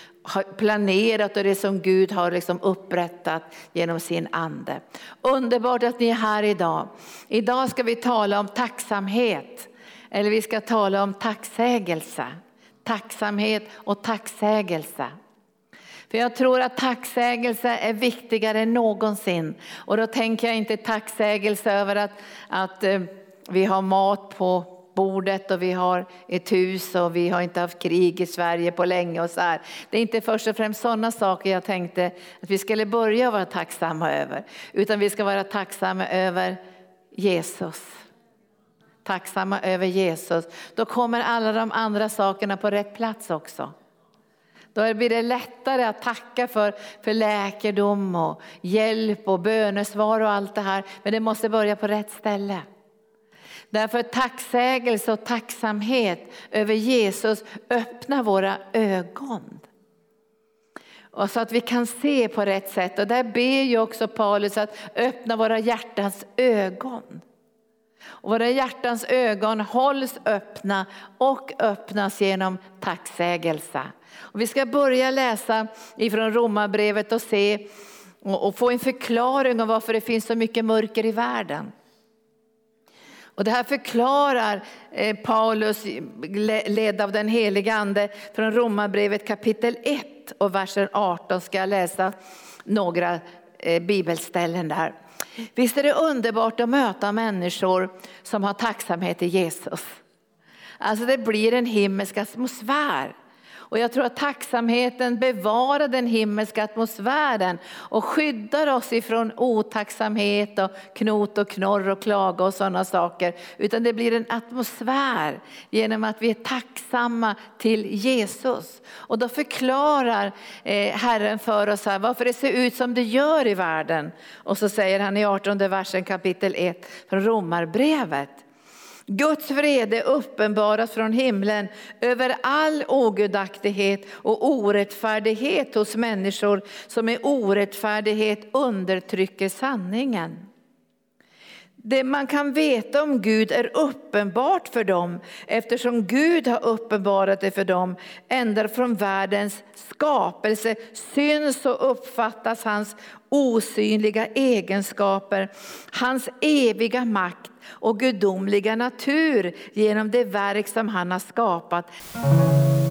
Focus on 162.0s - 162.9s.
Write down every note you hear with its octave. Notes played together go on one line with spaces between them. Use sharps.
A#3
C#3
E3
C#4
C#3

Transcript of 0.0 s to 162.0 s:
har planerat och det som Gud har liksom upprättat genom sin ande. Underbart att ni är här idag. Idag ska vi tala om tacksamhet eller vi ska tala om tacksägelse. Tacksamhet och tacksägelse. För jag tror att tacksägelse är viktigare än någonsin. Och då tänker jag inte tacksägelse över att, att eh, vi har mat på bordet och vi har ett hus och vi har inte haft krig i Sverige på länge och så här. Det är inte först och främst sådana saker jag tänkte att vi skulle börja vara tacksamma över. Utan vi ska vara tacksamma över Jesus. Tacksamma över Jesus. Då kommer alla de andra sakerna på rätt plats också. Då blir det lättare att tacka för, för läkedom och hjälp och bönesvar och allt det här. Men det måste börja på rätt ställe. Därför tacksägelse och tacksamhet över Jesus öppnar våra ögon. Och så att vi kan se på rätt sätt. Och där ber ju också Paulus att öppna våra hjärtans ögon. Och våra hjärtans ögon hålls öppna och öppnas genom tacksägelse. Och vi ska börja läsa ifrån Romarbrevet och se och få en förklaring om varför det finns så mycket mörker i världen. Och det här förklarar eh, Paulus ledd av den helige ande från Romarbrevet kapitel 1 och versen 18 ska jag läsa några eh, bibelställen där. Visst är det underbart att möta människor som har tacksamhet i Jesus. Alltså det blir en himmelsk atmosfär. Och jag tror att tacksamheten bevarar den himmelska atmosfären och skyddar oss ifrån otacksamhet och knot och knorr och klaga och sådana saker. Utan det blir en atmosfär genom att vi är tacksamma till Jesus. Och då förklarar eh, Herren för oss här varför det ser ut som det gör i världen. Och så säger han i 18 versen kapitel 1 från Romarbrevet. Guds vrede uppenbaras från himlen över all ogudaktighet och orättfärdighet hos människor som i orättfärdighet undertrycker sanningen. Det man kan veta om Gud är uppenbart för dem eftersom Gud har uppenbarat det för dem ända från världens skapelse syns och uppfattas hans osynliga egenskaper, hans eviga makt och gudomliga natur genom det verk som han har skapat.